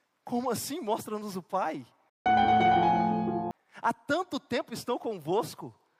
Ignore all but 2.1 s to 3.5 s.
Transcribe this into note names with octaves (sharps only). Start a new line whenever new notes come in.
A2 F#5
G5
A2
F#5
F3 F#5
F3 G5
G#5
A2
A2
F3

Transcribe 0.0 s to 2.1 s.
Como assim mostra-nos o Pai?